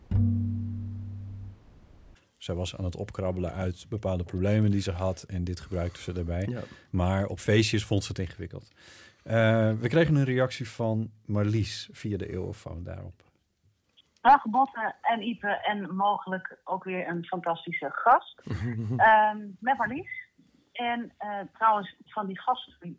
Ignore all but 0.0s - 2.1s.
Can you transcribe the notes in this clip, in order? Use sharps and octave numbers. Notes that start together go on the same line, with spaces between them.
G2 A#3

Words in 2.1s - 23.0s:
Zij was aan het opkrabbelen uit bepaalde problemen die ze had en dit gebruikte ze daarbij. Ja. Maar op feestjes vond ze het ingewikkeld. Eh, we kregen een reactie van Marlies via de eeuwenfoon daarop. Dag Botte en Ipe en mogelijk ook weer een fantastische gast. Ehm, met Marlies. En eh, trouwens, van die gast